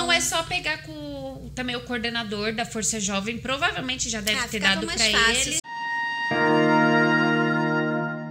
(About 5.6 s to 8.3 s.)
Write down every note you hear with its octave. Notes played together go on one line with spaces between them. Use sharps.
A#5
D#3 A#3 F4